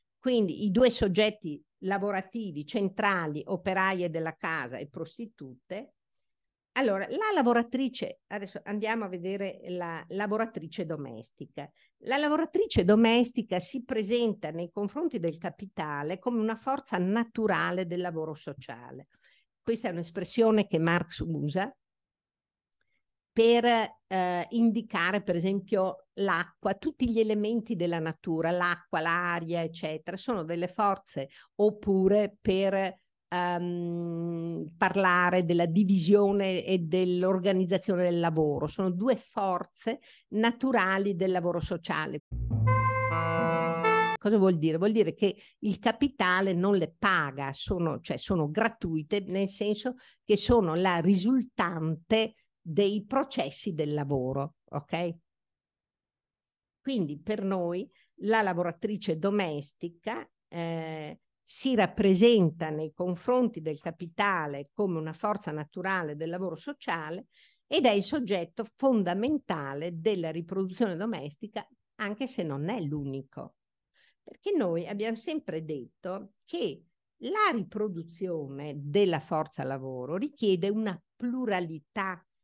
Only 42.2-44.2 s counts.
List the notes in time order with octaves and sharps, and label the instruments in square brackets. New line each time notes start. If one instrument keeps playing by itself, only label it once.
[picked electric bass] A#1
A2 A3 A#3
[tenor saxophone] C5
E3
[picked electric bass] F3 A3 A#3
[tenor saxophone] A4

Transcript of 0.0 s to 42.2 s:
quindi i due soggetti lavorativi centrali, operaie della casa e prostitute. Allora, la lavoratrice, adesso andiamo a vedere la lavoratrice domestica. La lavoratrice domestica si presenta nei confronti del capitale come una forza naturale del lavoro sociale. Questa è un'espressione che Marx usa per eh, indicare per esempio l'acqua, tutti gli elementi della natura, l'acqua, l'aria, eccetera, sono delle forze, oppure per um, parlare della divisione e dell'organizzazione del lavoro, sono due forze naturali del lavoro sociale.